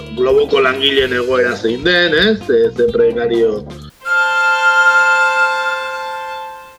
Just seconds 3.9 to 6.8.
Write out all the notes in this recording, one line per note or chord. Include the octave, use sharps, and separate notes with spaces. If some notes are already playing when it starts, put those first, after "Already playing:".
C5 A5 F6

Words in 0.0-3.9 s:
globoko langileen egoera zein den, ez? Ze, ze prekario,